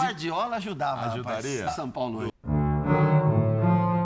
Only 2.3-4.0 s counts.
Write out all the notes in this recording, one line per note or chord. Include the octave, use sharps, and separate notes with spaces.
D2
D3 D#3 F#3
A2
F3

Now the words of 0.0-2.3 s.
Guardiola ajudava, Ajudaria? rapaz, São Paulo Do hoje.